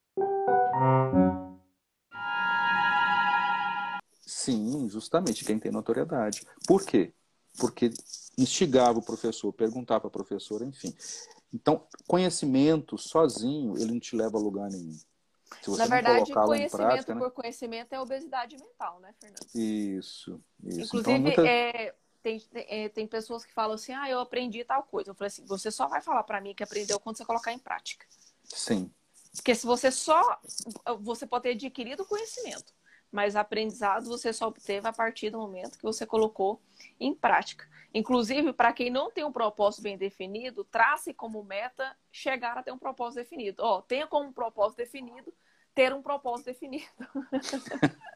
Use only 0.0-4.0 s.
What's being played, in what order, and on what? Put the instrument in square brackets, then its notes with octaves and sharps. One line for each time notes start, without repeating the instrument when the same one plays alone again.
[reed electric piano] G4 G5
B4 F#5
[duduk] C3 [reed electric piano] A#5
[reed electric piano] F2 C#4 [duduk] F#3
[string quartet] G#5 A#5 B5 F6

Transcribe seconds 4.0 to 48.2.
Sim, justamente, quem tem notoriedade. Por quê? Porque instigava o professor, perguntava para a professora, enfim. Então, conhecimento sozinho, ele não te leva a lugar nenhum. Se você Na verdade, conhecimento prática, né? por né? conhecimento é obesidade mental, né, Fernando? Isso, isso. Inclusive, então, muita... é, tem, é, tem pessoas que falam assim, ah, eu aprendi tal coisa. Eu falei assim, você só vai falar para mim que aprendeu quando você colocar em prática. Sim. Porque se você só... Você pode ter adquirido conhecimento, mas aprendizado você só obteve a partir do momento que você colocou em prática. Inclusive, para quem não tem um propósito bem definido, trace como meta chegar a ter um propósito definido. Ó, tenha como propósito definido ter um propósito definido.